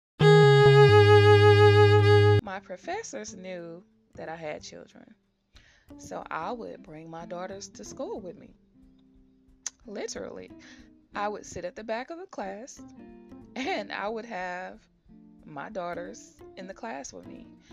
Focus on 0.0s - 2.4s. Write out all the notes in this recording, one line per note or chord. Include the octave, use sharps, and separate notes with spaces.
D#3 G#4
C#3
C#3
G#2
G#4